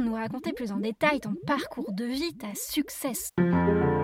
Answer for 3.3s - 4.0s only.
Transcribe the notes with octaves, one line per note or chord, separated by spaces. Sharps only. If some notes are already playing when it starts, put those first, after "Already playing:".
F3
F2
G#3
D3